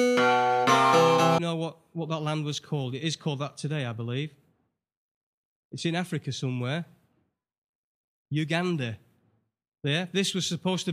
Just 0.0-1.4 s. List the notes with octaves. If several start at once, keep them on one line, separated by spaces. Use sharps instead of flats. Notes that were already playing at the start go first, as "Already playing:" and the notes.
Already playing: B3
B2
C3 A#3
E3
E3